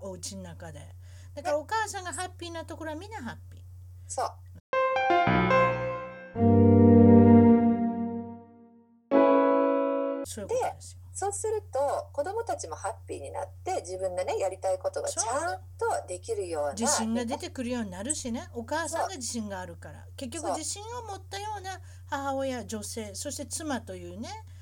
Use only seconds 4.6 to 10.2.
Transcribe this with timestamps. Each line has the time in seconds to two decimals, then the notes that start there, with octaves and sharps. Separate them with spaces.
4.73 C5
4.96 G5
5.10 F4
5.27 B1
5.50 C5
6.39 G2 A#3
9.11 C#4 E4 B4